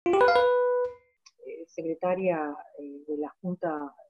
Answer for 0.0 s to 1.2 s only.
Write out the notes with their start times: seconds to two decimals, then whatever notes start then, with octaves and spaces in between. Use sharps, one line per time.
0.06 F4
0.13 G4
0.21 B4
0.28 F5
0.35 B4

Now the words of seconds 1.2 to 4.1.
eh, secretaria eh, de la Junta